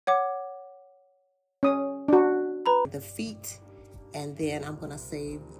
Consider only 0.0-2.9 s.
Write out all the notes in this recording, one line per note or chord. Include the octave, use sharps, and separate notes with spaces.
C#5 F#5 D6
C#4 D#6
D4 F#4
B4 A#5 B5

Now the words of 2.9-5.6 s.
the feet, and then I'm going to save